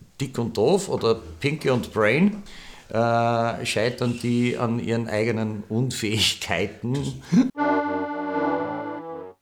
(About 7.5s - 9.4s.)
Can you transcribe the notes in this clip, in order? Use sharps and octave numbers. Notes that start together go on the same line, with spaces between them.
F#2 D4
F#2
F#2
E3
A2
E3
F#2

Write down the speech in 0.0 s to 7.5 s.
Dick und Doof oder Pinky und Brain äh, scheitern die an ihren eigenen Unfähigkeiten.